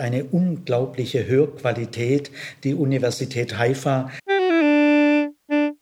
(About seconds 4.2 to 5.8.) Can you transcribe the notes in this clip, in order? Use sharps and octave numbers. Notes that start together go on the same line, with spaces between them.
G4
F#4
E4
D4
D4